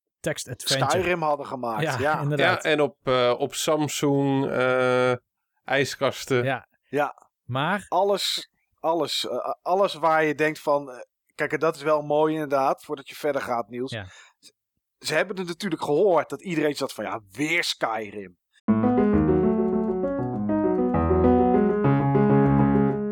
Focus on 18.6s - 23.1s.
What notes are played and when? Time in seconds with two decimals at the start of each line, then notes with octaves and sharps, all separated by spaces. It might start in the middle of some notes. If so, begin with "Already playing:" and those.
18.68 A2
18.83 B3
18.97 G#3
19.13 D#2
19.28 F#3
19.43 A3
19.58 F#3
19.73 A3
19.88 F#3
20.03 C#4
20.18 B2
20.33 G#2
20.49 D#4
20.64 F#3
20.78 B3
20.94 E2
21.09 F#3
21.24 B3
21.39 F#3
21.54 G#3
21.69 G#3
21.84 C#3
22.00 C#3
22.15 G#3
22.29 C#3
22.45 C#2
22.59 C#3
22.75 G#3
22.89 G#3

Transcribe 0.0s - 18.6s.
text adventure. Skyrim hadden gemaakt, ja. Ja, inderdaad. ja en op, uh, op Samsung ijskasten. Ja. ja. Maar? Alles, alles, uh, alles waar je denkt van... Uh, kijk, dat is wel mooi inderdaad, voordat je verder gaat, Niels. Ja. Ze, ze hebben het natuurlijk gehoord dat iedereen zat van, ja, weer Skyrim.